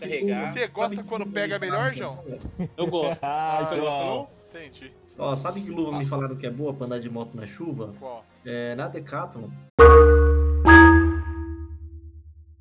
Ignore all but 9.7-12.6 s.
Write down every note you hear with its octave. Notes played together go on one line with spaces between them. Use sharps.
D2 A#4 C#6 D#6 F#6
E2 E4 A#5 D#6 G#6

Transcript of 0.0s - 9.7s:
carregar. Você gosta sabe quando pega me melhor, João? Eu gosto. Ah, você João. gosta, não? Entendi. Ó, sabe que luva me falaram que é boa pra andar de moto na chuva? Qual? É, na Decathlon